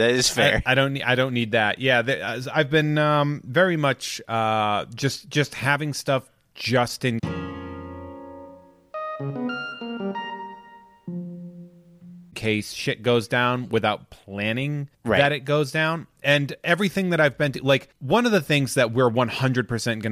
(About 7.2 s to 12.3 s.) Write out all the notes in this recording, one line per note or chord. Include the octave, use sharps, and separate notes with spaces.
F2 F3 G#3 C#4 A#4
D#5
C#3
B3
F6
A#3
G3
A#5
F3